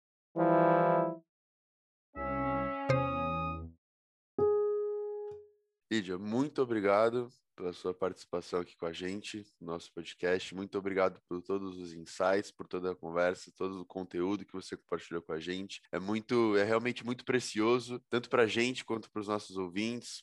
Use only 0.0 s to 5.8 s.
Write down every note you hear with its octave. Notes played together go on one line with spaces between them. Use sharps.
E3 F3 G3 E4
C2 C#4 E5
E2 C3 C5 D#6
G#4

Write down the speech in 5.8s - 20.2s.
Lídia, muito obrigado pela sua participação aqui com a gente no nosso podcast. Muito obrigado por todos os insights, por toda a conversa, todo o conteúdo que você compartilhou com a gente. É muito, é realmente muito precioso, tanto para a gente quanto para os nossos ouvintes,